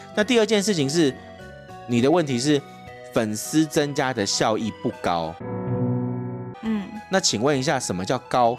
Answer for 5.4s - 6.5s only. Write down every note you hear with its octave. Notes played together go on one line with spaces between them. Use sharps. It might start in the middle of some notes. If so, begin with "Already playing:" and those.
Already playing: A1 A2 F#3 B3
A1 B2 B3